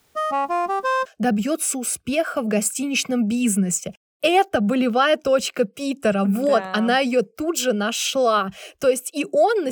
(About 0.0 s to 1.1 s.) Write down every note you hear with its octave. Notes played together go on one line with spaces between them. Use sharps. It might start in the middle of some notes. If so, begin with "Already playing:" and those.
D#5
C#4
F4
G4
C5